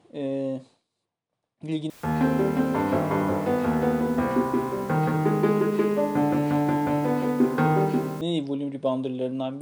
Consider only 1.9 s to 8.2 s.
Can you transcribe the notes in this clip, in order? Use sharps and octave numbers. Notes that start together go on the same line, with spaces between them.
D#2
C4
G3
C4
G2
G#1
G2
G#1
B3
D#2
B3
B3
C2
C3
C3
G3
D#3
D#3
G#3
G#3
G#3
G#3
D4
D3
D3
D3
D3
D3
B3
B3
C3
D#3
G3
C3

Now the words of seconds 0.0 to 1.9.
e, ligin